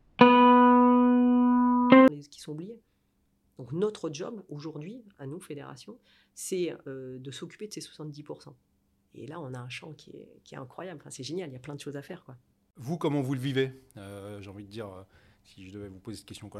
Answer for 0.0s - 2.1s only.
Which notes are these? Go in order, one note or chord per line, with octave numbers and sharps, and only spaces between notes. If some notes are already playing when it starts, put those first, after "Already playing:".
B3 B4
C4 C5